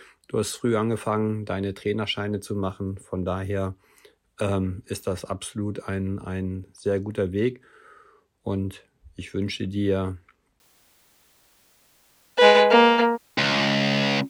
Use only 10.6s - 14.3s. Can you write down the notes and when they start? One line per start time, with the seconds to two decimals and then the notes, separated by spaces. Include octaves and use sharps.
12.37 G#3 B4
12.70 A#3
13.38 C#2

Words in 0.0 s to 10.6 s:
Du hast früh angefangen, deine Trainerscheine zu machen. Von daher ähm, ist das absolut ein, ein sehr guter Weg. Und ich wünsche dir